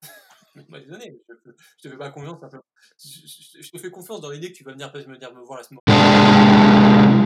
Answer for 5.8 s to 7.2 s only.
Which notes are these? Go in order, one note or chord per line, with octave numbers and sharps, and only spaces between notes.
C3 G#3 D4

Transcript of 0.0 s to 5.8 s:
amène-moi des données. Je, te fais pas confiance. Je, te fais confiance dans l'idée que tu vas venir, venir me voir la semaine